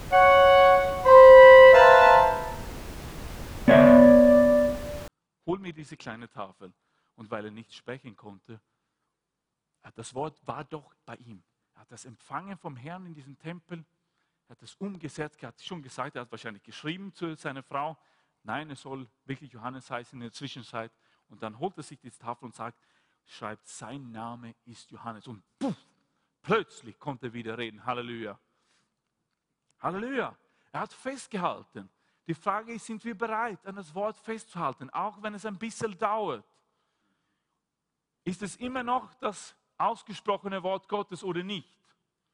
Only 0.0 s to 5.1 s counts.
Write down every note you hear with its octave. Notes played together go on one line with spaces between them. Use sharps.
C#5 F#5
C5 B5
B4 C5 E5 F5 A5 A#5
B3 C#5 D5 E5